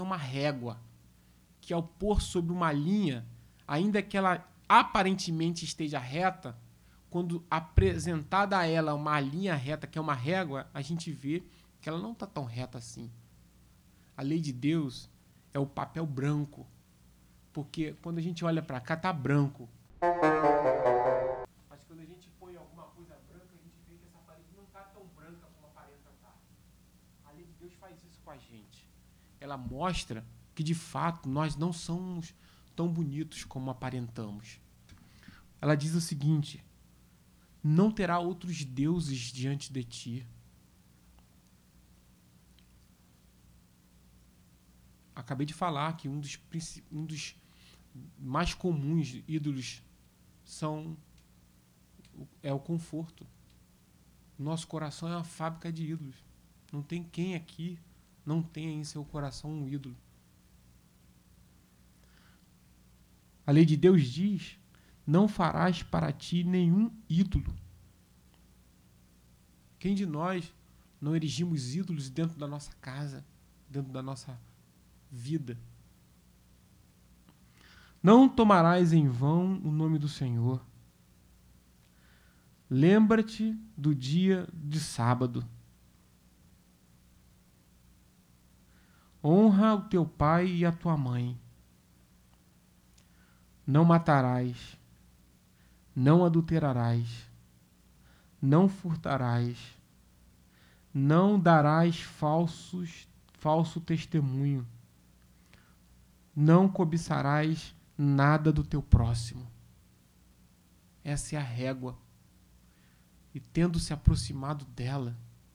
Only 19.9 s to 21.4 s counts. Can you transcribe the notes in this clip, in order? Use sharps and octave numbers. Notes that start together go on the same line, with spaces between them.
F3
D#3
D3
C3
B2
C3